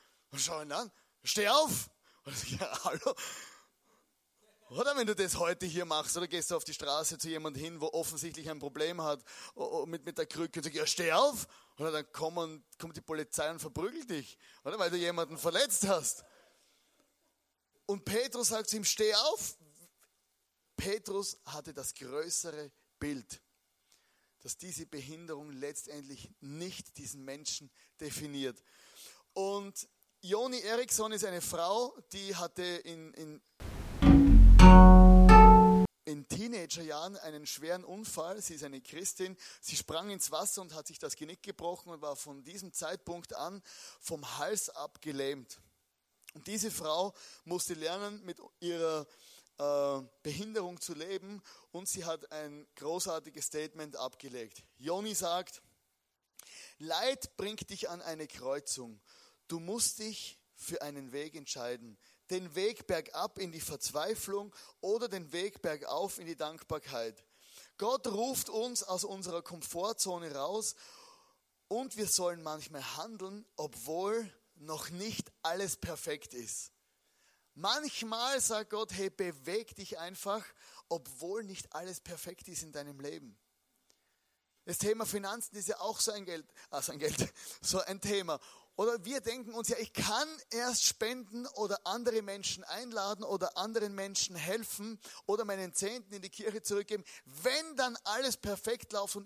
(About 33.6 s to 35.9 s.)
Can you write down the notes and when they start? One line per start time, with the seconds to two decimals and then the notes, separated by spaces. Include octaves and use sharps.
34.02 E3 C#4
34.27 F1
34.59 F#3
35.29 A4